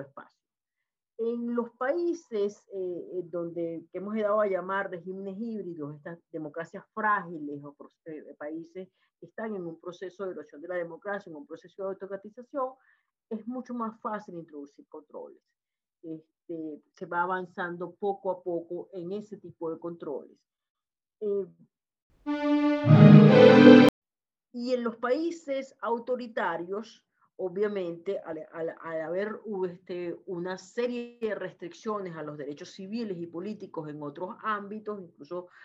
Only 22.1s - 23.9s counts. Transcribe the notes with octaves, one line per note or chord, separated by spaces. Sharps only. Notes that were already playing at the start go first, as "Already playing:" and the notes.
D4
A#2 D3 D#3 G#3 G#4
B3 D4 A4 B4 C5 G5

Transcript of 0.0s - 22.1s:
de espacios. En los países eh, donde que hemos dado a llamar regímenes híbridos, estas democracias frágiles o eh, países que están en un proceso de erosión de la democracia, en un proceso de autocratización, es mucho más fácil introducir controles. Este, se va avanzando poco a poco en ese tipo de controles. Eh,